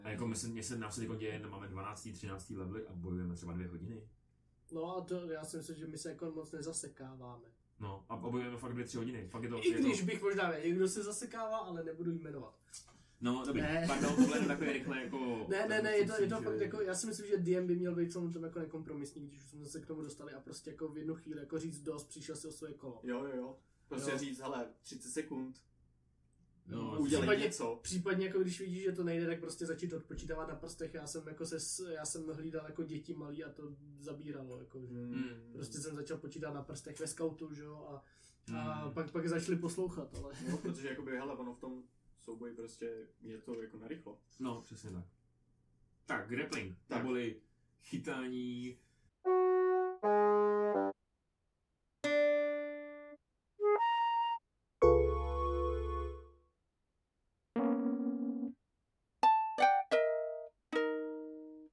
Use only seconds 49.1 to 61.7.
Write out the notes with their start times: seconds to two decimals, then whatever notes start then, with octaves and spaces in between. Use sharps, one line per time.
49.25 F#4
50.03 G#3
50.73 G2
52.04 D4
53.60 G#4
53.78 A#5
54.82 C#2 F4 G#4 A4 B4 C#6
57.56 A#3 B3 C#4
59.23 A5
59.58 D5 F#5 G5
59.91 A#4 D#5 E5
60.72 D#4 A#4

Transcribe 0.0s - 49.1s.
A jako my se, mě se nám se děje, máme 12. 13. levely a bojujeme třeba dvě hodiny. No a to, já si myslím, že my se jako moc nezasekáváme. No a bojujeme fakt dvě, tři hodiny. Fakt je to, I je když to, bych možná věděl, kdo se zasekává, ale nebudu jmenovat. No, dobrý. Ne. Pardon, tohle je takový rychle jako... Ne, ne, ne, je to, je to fakt jako, já si myslím, že DM by měl být v tom jako nekompromisní, když už jsme se k tomu dostali a prostě jako v jednu chvíli jako říct dost, přišel si o svoje kolo. Jo, jo, jo. Prostě Jo. říct, hele, 30 sekund, No, udělej případně- něco. Případně jako když vidíš, že to nejde, tak prostě začít odpočítávat na prstech. Já jsem jako se, já jsem hlídal jako děti malý a to zabíralo. Jako, že. Hmm. Prostě jsem začal počítat na prstech ve scoutu, že jo, a, a Hmm. pak, pak začali poslouchat, ale... Jo, protože jakoby, hele, ono v tom souboji prostě je to jako narychlo. No, přesně tak. Tak, grappling. Tak. Neboli chytání,